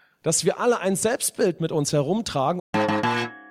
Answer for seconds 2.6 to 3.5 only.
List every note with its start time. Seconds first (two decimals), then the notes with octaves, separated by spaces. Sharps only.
2.74 G#2
2.88 G#2
3.03 A#2